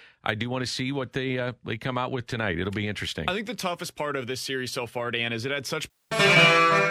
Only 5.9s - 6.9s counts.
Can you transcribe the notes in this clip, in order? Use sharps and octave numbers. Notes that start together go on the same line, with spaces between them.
A3
G3
F3
E3
G3